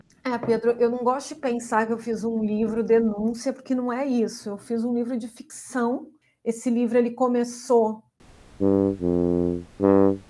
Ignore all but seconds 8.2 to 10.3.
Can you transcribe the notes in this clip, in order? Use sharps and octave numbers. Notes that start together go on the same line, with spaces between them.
G2
F2
G2